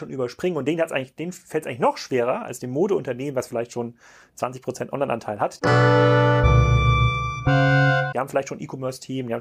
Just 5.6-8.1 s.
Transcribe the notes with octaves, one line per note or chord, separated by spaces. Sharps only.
B1 B2 D4 A4 B4
C2 A#2 D3 D6
C#3 C5 F5 F#5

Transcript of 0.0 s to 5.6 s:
schon überspringen. Und denen, hat's eigentlich, denen fällt es eigentlich noch schwerer als dem Modeunternehmen, was vielleicht schon 20% Online-Anteil hat.